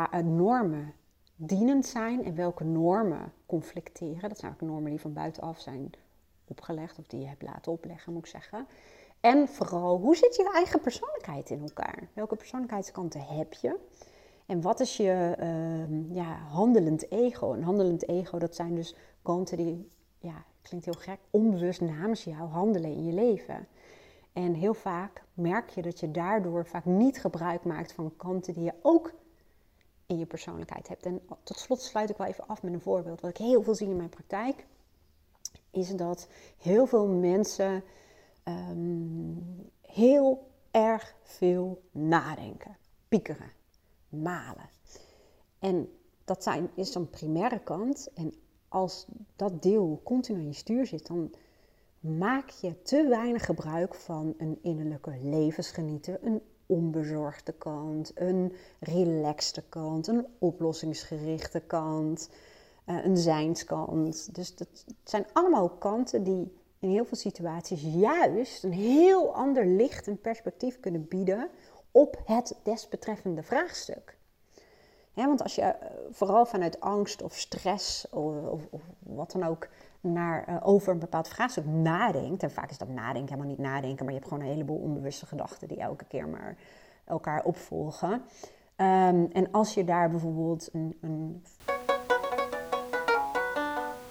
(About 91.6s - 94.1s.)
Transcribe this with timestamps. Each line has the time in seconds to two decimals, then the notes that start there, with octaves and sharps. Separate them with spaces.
91.68 B3 C#5
91.89 B3 C#5
92.10 F#3 B4
92.23 C#5
92.32 B3
92.38 C#5
92.52 E3 D5
92.72 B3 C#5
92.93 E3 B4
93.08 A#4
93.14 C#3
93.35 F#3 B4
93.56 D4
93.76 B3